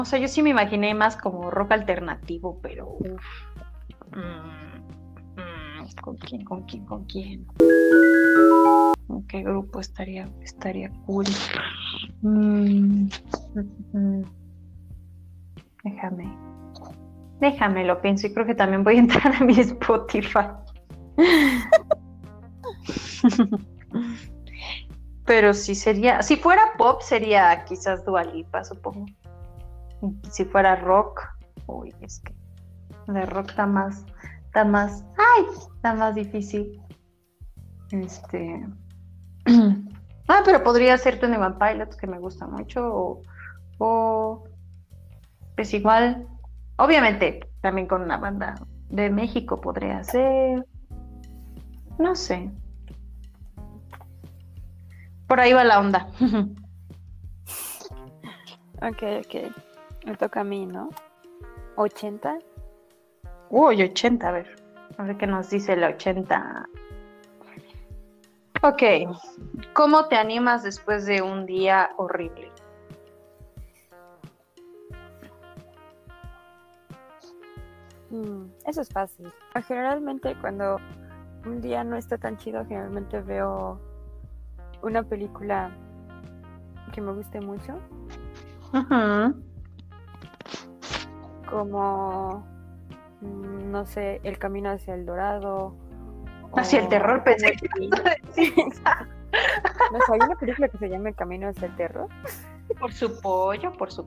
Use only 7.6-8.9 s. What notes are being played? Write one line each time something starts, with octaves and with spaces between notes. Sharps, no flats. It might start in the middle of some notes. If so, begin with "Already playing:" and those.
Already playing: E4 G#4 B4
G#6
E4 C#5 F#6
B6
G#6
F#6
E4 G#4 C#5 E6
B5
G#5